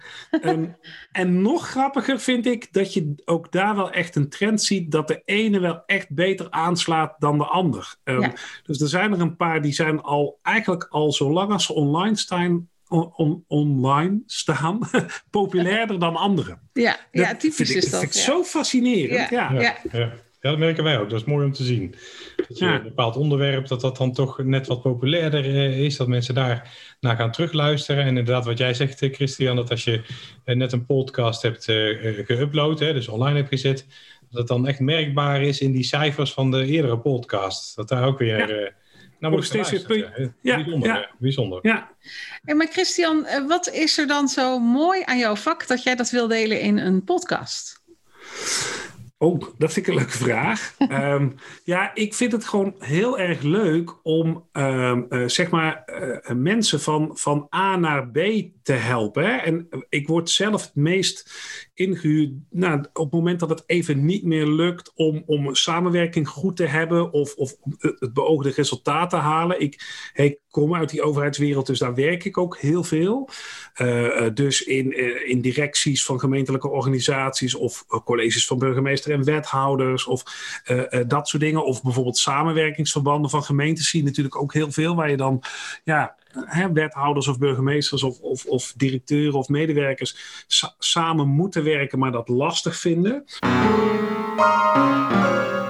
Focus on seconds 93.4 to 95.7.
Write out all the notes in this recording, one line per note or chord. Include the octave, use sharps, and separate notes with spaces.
F#2 B2
G#3 A3
D#5 A#5 C6 C#6 D#6 F6
C3 C#4
A#2 G3
C5 C#5 C#6 F6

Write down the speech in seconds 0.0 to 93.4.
Ehm, en nog grappiger vind ik dat je ook daar wel echt een trend ziet dat de ene wel echt beter aanslaat dan de ander. Um, ja. Dus er zijn er een paar die zijn al eigenlijk al zo lang als ze online staan, on, online staan, populairder dan anderen. Ja, ja typisch is dat. Dat vind ik zo fascinerend. Ja, ja. ja. Ja, dat merken wij ook. Dat is mooi om te zien. Dat je een bepaald onderwerp, dat dat dan toch net wat populairder eh, is. Dat mensen daar naar gaan terugluisteren. En inderdaad, wat jij zegt, eh, Christian, dat als je eh, net een podcast hebt geüpload, dus online hebt gezet, dat het dan echt merkbaar is in die cijfers van de eerdere podcast. Dat daar ook weer. Ja. Nou, wordt steeds weer ja, bijzonder, ja. bijzonder. Ja. En maar Christian, wat is er dan zo mooi aan jouw vak dat jij dat wil delen in een podcast? Oh, dat vind ik een leuke vraag. Ehm, ja, ik vind het gewoon heel erg leuk om ehm, eh, zeg maar uh, mensen van, van A naar B te helpen. En ik word zelf het meest ingehuurd nou, op het moment dat het even niet meer lukt om, om samenwerking goed te hebben of, of het beoogde resultaat te halen. Ik, ik kom uit die overheidswereld, dus daar werk ik ook heel veel. Uh, dus in, in directies van gemeentelijke organisaties of colleges van burgemeester en wethouders of dat soort dingen. Of bijvoorbeeld samenwerkingsverbanden van gemeentes zie je natuurlijk ook heel veel waar je dan ja, hè, wethouders of burgemeesters of, of, of directeuren of medewerkers samen moeten werken, maar dat lastig vinden.